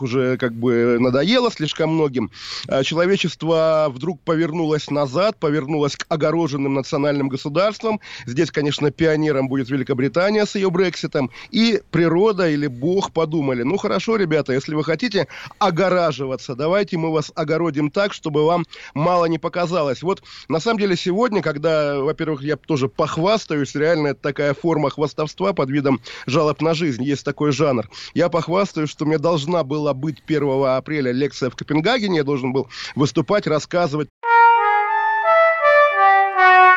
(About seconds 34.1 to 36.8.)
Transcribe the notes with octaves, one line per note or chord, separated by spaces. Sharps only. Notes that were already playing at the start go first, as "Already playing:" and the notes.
A#4
G#4
A5
E5
D5
G4
F#4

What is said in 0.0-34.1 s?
уже как бы надоела, слишком многим, а, человечество вдруг повернулось назад, повернулось к огороженным национальным государствам. Здесь, конечно, пионером будет Великобритания с ее Брекситом. И природа или Бог подумали, ну хорошо, ребята, если вы хотите огораживаться, давайте мы вас огородим так, чтобы вам мало не показалось. Вот на самом деле сегодня, когда, во-первых, я тоже похвастаюсь, реально это такая форма хвастовства под видом жалоб на жизнь, есть такой жанр. Я похвастаюсь, что мне должна была быть 1 апреля лекция в Копенгагене, я должен был выступать, рассказывать